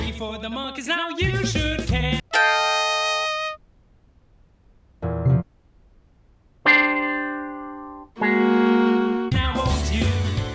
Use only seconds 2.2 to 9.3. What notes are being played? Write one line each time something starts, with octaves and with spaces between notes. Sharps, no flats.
A4 D#5 F5 G5
E2 A#2
C3 F3 C7
D4 G4 C5
G#3 A#3 F#4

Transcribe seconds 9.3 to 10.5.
Now won't you